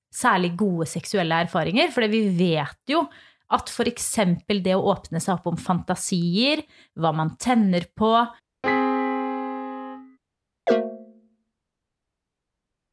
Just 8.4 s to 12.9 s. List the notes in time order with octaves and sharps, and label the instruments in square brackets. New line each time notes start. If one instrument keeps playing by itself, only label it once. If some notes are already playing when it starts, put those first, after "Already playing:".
[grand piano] C4 G#4 B6
[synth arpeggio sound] A3 A#3 F#4 A#4 C5 E5